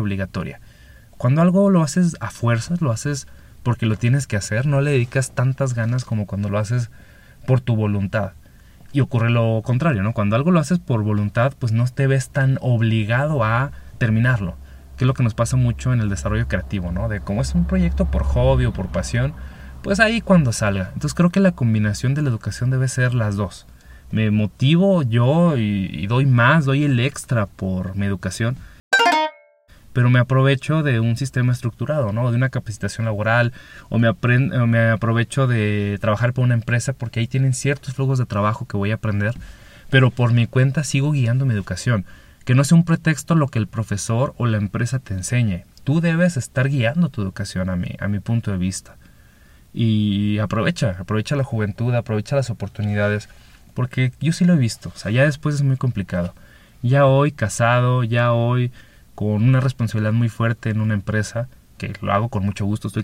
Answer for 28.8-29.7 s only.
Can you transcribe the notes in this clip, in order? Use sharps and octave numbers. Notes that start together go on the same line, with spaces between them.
G5
A#4
F4
D#4